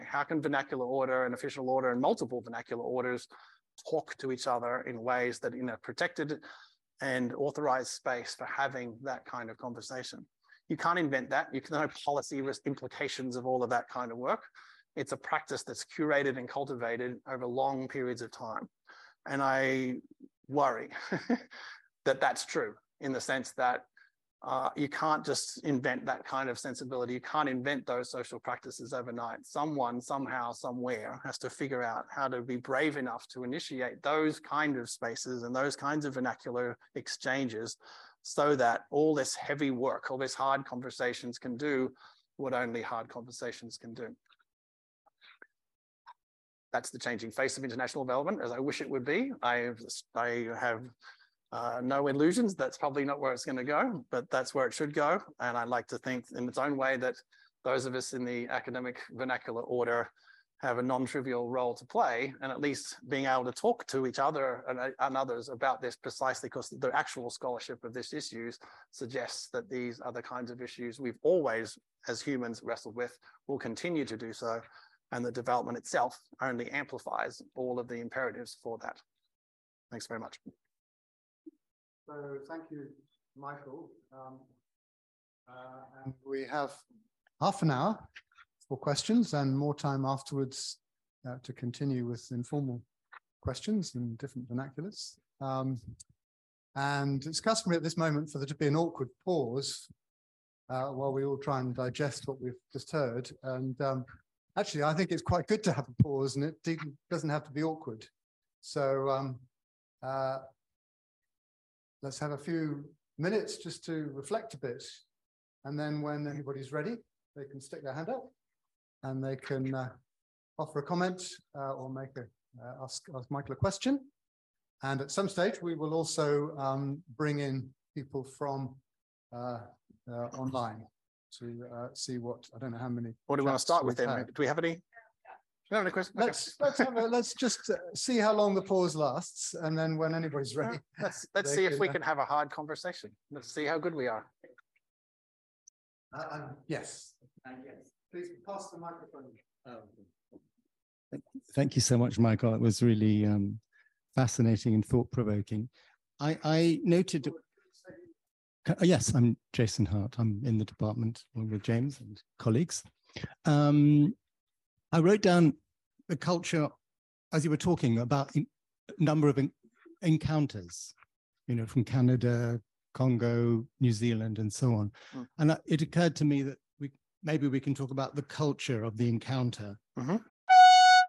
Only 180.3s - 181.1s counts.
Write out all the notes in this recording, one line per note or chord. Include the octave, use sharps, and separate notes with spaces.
F#5